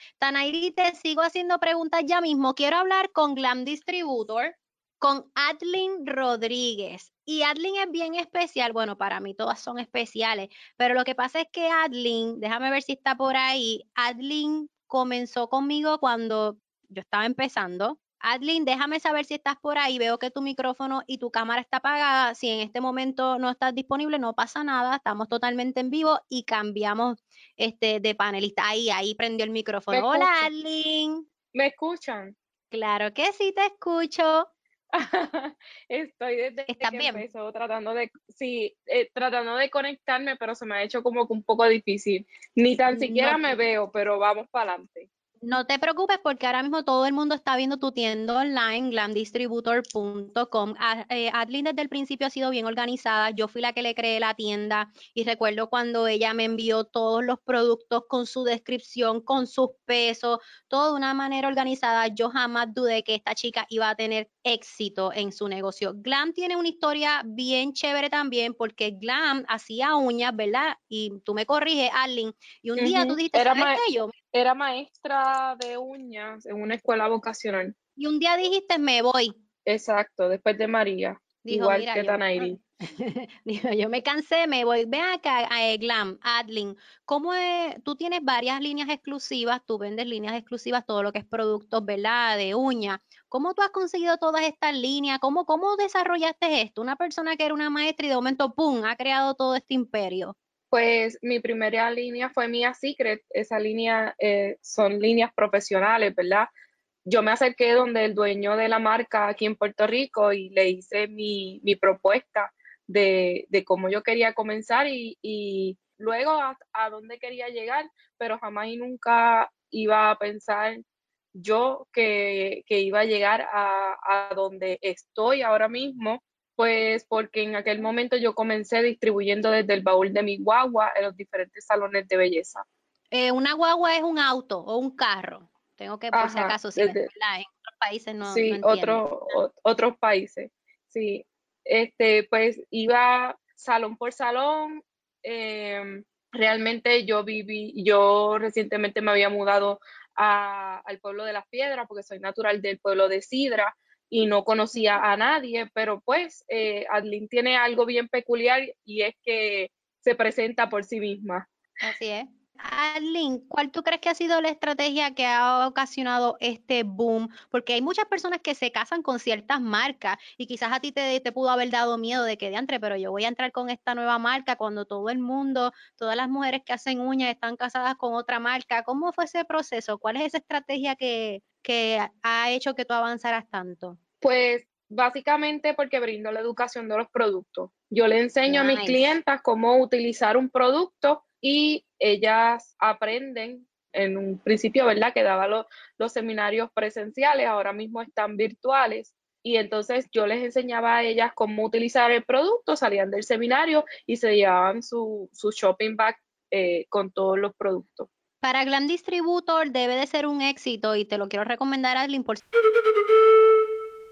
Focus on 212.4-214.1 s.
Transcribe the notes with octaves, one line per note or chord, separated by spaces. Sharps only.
A#4
A4
A#4
A4
G#4
A4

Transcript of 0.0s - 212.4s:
Tanairi, te sigo haciendo preguntas ya mismo. Quiero hablar con Glam Distributor, con Adlin Rodríguez. Y Adlin es bien especial, bueno, para mí todas son especiales, pero lo que pasa es que Adlin, déjame ver si está por ahí, Adlin comenzó conmigo cuando yo estaba empezando. Adlin, déjame saber si estás por ahí. Veo que tu micrófono y tu cámara está apagada. Si en este momento no estás disponible, no pasa nada. Estamos totalmente en vivo y cambiamos este de panelista. Ahí, ahí prendió el micrófono. Hola, Adlin. ¿Me escuchan? Claro que sí, te escucho. Estoy desde que empezó tratando de, sí, eh, tratando de conectarme, pero se me ha hecho como que un poco difícil. Ni tan siquiera me veo, pero vamos para adelante. No te preocupes porque ahora mismo todo el mundo está viendo tu tienda online, glamdistributor.com. Eh, Adlin desde el principio ha sido bien organizada. Yo fui la que le creé la tienda y recuerdo cuando ella me envió todos los productos con su descripción, con sus pesos, todo de una manera organizada. Yo jamás dudé que esta chica iba a tener éxito en su negocio. Glam tiene una historia bien chévere también porque Glam hacía uñas, ¿verdad? Y tú me corriges, Adlin. Y un día tú dijiste, Era yo? Era maestra de uñas en una escuela vocacional. Y un día dijiste, me voy. Exacto, después de María. igual que Tanairi. Dijo, yo me cansé, me voy. Ven acá, a Glam, Adlin. ¿Cómo es? Tú tienes varias líneas exclusivas, tú vendes líneas exclusivas, todo lo que es productos, ¿verdad? De uña. ¿Cómo tú has conseguido todas estas líneas? ¿Cómo, ¿Cómo desarrollaste esto? Una persona que era una maestra y de momento, ¡pum!, ha creado todo este imperio. Pues mi primera línea fue Mia Secret. Esa línea eh, son líneas profesionales, ¿verdad? Yo me acerqué donde el dueño de la marca aquí en Puerto Rico y le hice mi, propuesta de, cómo yo quería comenzar y, luego a, dónde quería llegar, pero jamás y nunca iba a pensar yo que, iba a llegar a, a donde estoy ahora mismo pues porque en aquel momento yo comencé distribuyendo desde el baúl de mi guagua en los diferentes salones de belleza. Eh, una guagua es un auto o un carro. Tengo que, por si acaso, si en otros países no. Sí, otros países. Sí, este, pues iba salón por salón. Em, realmente yo viví, yo recientemente me había mudado al pueblo de las piedras porque soy natural del pueblo de Sidra y no conocía a nadie, pero pues eh, tiene algo bien peculiar y es que se presenta por sí misma. Así es. Adlin, ¿cuál tú crees que ha sido la estrategia que ha ocasionado este boom? Porque hay muchas personas que se casan con ciertas marcas y quizás a ti te, te pudo haber dado miedo de que de entre, pero yo voy a entrar con esta nueva marca cuando todo el mundo, todas las mujeres que hacen uñas están casadas con otra marca. ¿Cómo fue ese proceso? ¿Cuál es esa estrategia que, que ha hecho que tú avanzaras tanto? Pues básicamente porque brindo la educación de los productos. Yo le enseño a mis clientas cómo utilizar un producto y ellas aprenden en un principio, ¿verdad? Que daba los seminarios presenciales, ahora mismo están virtuales. Y entonces yo les enseñaba a ellas cómo utilizar el producto, salían del seminario y se llevaban su, shopping bag eh, con todos los productos. Para Glam Distributor debe de ser un éxito y te lo quiero recomendar, Adlin, por